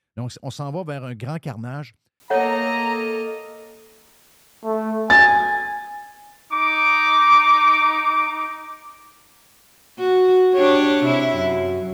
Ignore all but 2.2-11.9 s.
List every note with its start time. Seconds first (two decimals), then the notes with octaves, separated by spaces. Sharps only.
2.30 A#3 A4 C#5 D#5 F#5 A#5
4.64 A3
5.10 G#5 A6
6.51 D#4 D6
9.99 F#4
10.54 D4 G4 C#5
11.05 C3 E4
11.36 F#2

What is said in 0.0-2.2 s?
Donc, on s'en va vers un grand carnage